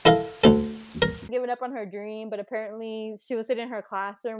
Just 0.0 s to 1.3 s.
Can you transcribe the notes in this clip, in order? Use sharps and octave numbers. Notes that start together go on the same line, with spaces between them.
E4 A4 A#4 F5
D2 A4
A#4